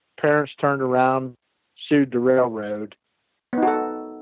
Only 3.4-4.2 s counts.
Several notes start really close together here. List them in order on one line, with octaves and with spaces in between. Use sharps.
B3 D#4 F#4 A4